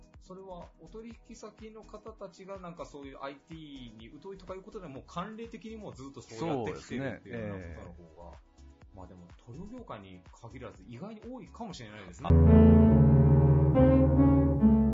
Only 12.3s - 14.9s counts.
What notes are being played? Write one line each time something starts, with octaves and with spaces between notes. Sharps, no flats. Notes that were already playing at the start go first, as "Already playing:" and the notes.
Already playing: E2 C#3
A3
D#2 C#3
D#2 C#3 C4
C#4
C#2 A3